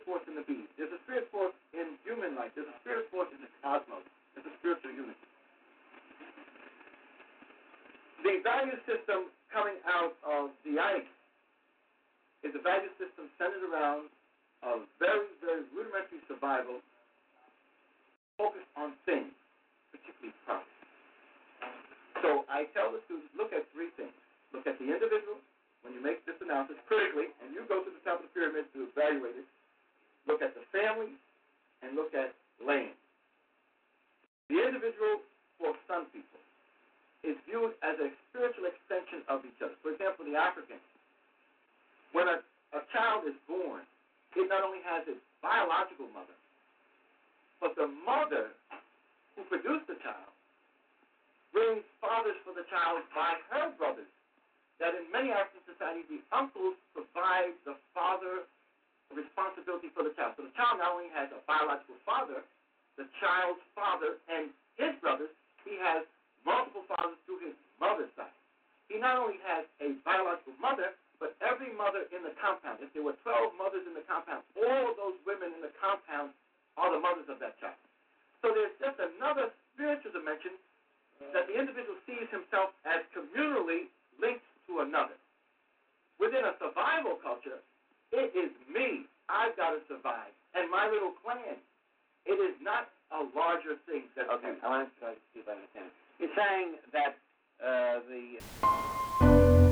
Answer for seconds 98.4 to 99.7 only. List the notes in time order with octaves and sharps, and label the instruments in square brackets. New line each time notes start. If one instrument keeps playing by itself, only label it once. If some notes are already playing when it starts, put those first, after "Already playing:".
[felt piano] C6
[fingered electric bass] F1 [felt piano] B3 D4